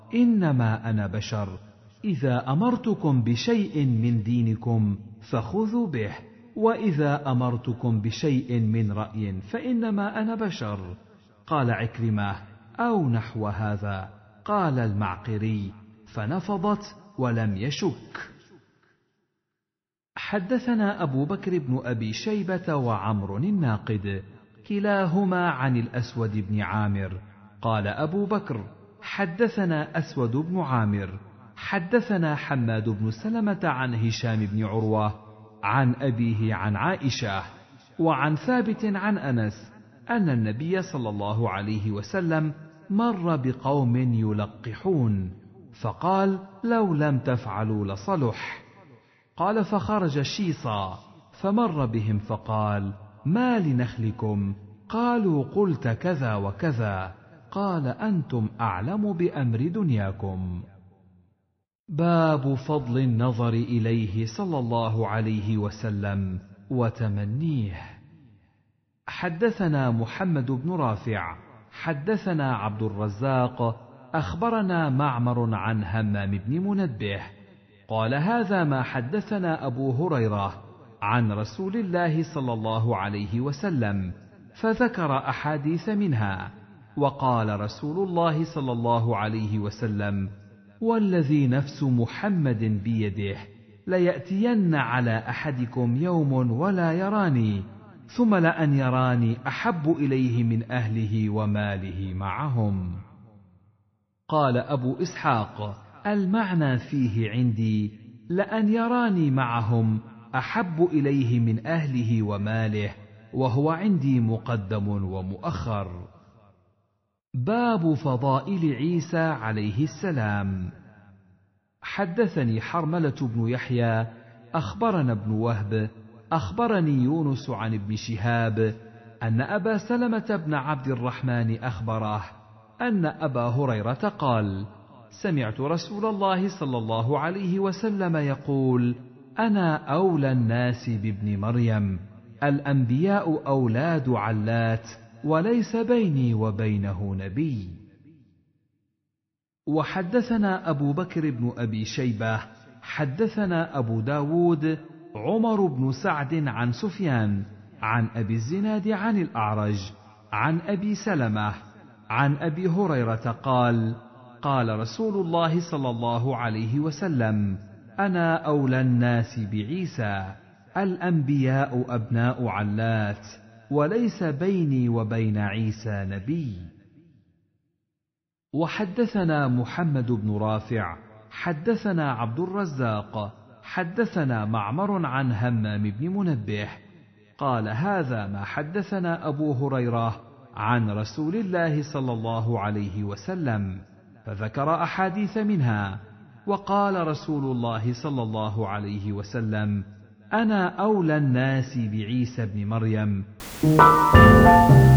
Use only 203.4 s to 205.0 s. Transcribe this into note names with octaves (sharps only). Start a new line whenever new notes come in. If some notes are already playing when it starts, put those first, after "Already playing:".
D#3
A#5 B5 D6 E6 F#6
D#1 G#1 D6 A6 F7
F5 A5
C2